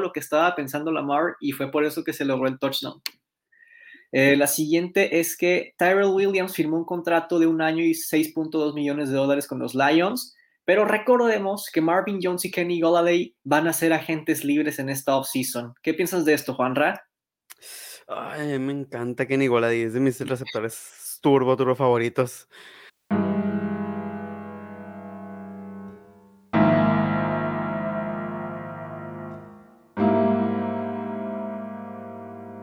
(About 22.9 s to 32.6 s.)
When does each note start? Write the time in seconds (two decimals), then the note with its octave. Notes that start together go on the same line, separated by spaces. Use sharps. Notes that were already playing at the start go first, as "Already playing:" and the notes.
23.11 G2 E3 G#3
26.53 A#1 G#2 D#3 A#3 E4
29.97 G#2 G3 A#3 E4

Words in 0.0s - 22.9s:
lo que estaba pensando Lamar y fue por eso que se logró el touchdown. Eh, la siguiente es que Tyrell Williams firmó un contrato de un año y 6.2 millones de dólares con los Lions, pero recordemos que Marvin Jones y Kenny Golladay van a ser agentes libres en esta offseason. ¿Qué piensas de esto, Juanra? Ay, me encanta Kenny Golladay, es de mis receptores turbo, turbo favoritos,